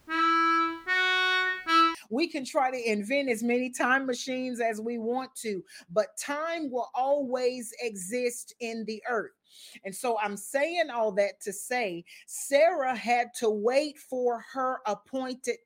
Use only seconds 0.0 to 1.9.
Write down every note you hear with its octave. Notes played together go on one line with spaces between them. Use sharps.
E4
F#4
E4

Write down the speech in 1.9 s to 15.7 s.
We can try to invent as many time machines as we want to but time will always exist in the earth. And so I'm saying all that to say Sarah had to wait for her appointed